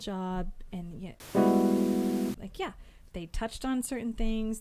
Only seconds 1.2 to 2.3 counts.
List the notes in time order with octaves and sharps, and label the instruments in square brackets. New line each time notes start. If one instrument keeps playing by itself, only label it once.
[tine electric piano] G3 G#3 B3 E4 F#4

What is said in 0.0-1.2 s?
job. And yet,